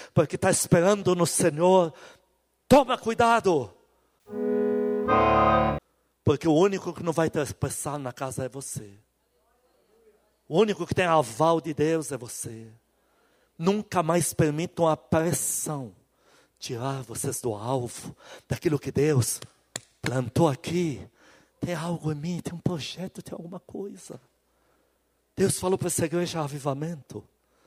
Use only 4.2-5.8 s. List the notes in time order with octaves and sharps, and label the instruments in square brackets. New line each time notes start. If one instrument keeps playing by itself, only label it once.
[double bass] G#3 B3
[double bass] D2 [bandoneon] A2 D3 [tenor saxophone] C5 [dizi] D#6